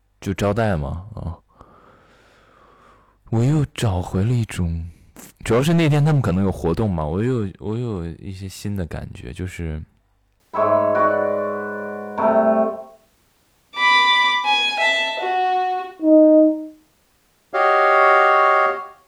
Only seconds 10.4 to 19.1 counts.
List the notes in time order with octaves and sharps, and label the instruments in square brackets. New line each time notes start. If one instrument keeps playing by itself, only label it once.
[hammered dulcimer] G#2 C#5 E5 B5
F#4 B4 D5
G2 C3 A3
[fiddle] B5 D6
G#5
E5 A5
F#4
[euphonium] D#4
[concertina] F#4 G4 C#5 D#5 F5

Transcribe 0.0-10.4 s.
就招待嘛啊，我又找回了一种，主要是那天他们可能有活动嘛，我又我有一些新的感觉，就是